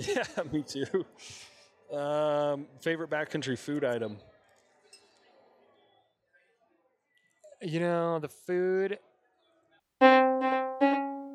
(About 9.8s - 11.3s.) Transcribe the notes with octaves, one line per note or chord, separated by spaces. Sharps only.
C4
C4
C#4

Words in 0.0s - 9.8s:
Yeah, me too. Um, favorite backcountry food item? You know, the food